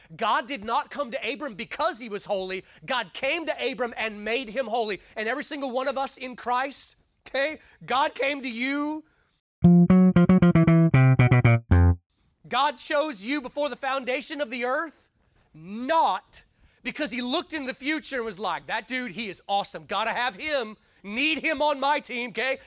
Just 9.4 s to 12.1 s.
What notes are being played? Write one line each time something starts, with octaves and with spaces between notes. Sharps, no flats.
F3
F#3
F3
F#3
F3
E3
E3
C3
B2
B2
A#2
F2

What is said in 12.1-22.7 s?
God chose you before the foundation of the earth, not because he looked in the future and was like, that dude, he is awesome. Gotta have him need him on my team, okay?